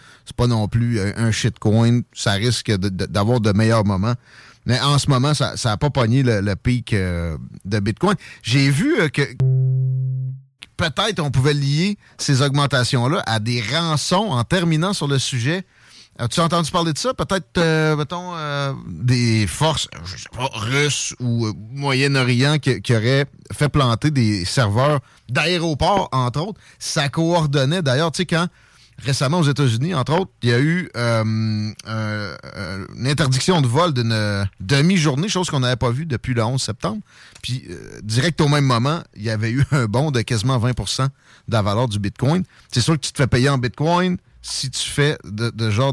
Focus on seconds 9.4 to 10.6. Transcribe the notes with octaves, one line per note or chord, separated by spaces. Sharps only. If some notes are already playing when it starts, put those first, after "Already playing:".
Already playing: C3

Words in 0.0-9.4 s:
c'est pas non plus un, un shitcoin. Ça risque de- de- d'avoir de, meilleurs moments. Mais en ce moment, ça n'a pas pogné le, le pic euh, de Bitcoin. J'ai vu euh, que